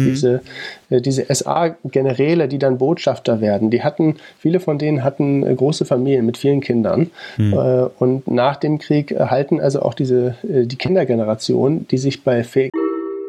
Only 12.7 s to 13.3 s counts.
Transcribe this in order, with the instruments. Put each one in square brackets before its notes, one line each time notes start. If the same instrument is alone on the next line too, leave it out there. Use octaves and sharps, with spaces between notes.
[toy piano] E4 G4 A#4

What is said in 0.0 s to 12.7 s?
diese, äh, diese SA-Generäle, die dann Botschafter werden, die hatten, viele von denen hatten äh, große Familien mit vielen Kindern. Mhm. Äh, und nach dem Krieg erhalten also auch diese, äh, die Kindergeneration, die sich bei Fe